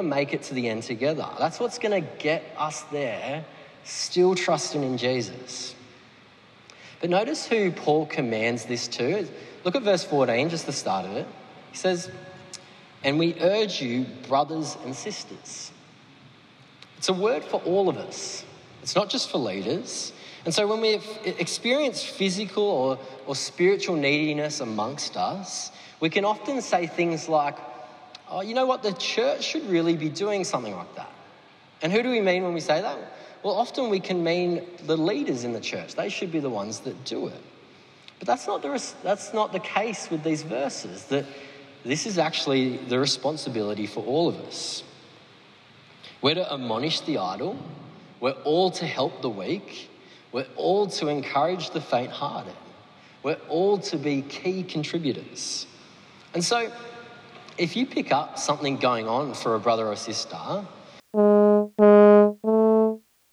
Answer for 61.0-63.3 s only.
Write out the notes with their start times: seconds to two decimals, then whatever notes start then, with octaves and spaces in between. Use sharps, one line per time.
61.15 G#3
61.80 G#3
62.45 A3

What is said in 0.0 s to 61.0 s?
make it to the end together. That's what's going to get us there, still trusting in Jesus. But notice who Paul commands this to. Look at verse 14, just the start of it. He says, And we urge you, brothers and sisters. It's a word for all of us. It's not just for leaders. And so when we experience physical or, or spiritual neediness amongst us, we can often say things like, oh, you know what, the church should really be doing something like that. And who do we mean when we say that? Well, often we can mean the leaders in the church. They should be the ones that do it. But that's not the, that's not the case with these verses, that this is actually the responsibility for all of us. We're to admonish the idle, we're all to help the weak. We're all to encourage the faint hearted. We're all to be key contributors. And so, if you pick up something going on for a brother or sister,